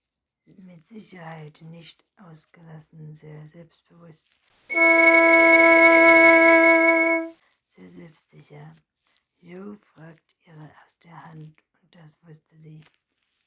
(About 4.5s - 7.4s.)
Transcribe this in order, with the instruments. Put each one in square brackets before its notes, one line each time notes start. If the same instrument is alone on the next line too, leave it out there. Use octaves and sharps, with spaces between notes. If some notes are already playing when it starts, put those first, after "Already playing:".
[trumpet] E4 [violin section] C#7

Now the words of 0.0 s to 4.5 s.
mit Sicherheit nicht ausgelassen, sehr selbstbewusst,